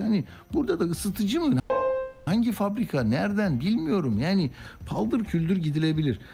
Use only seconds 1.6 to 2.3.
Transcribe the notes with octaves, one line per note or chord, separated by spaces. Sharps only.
C5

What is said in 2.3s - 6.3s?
Hangi fabrika? Nereden? Bilmiyorum. Yani paldır küldür gidilebilir.